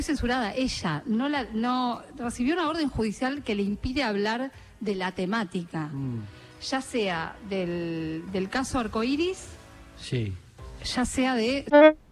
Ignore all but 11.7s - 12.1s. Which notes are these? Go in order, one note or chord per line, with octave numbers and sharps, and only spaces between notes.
D4
D#4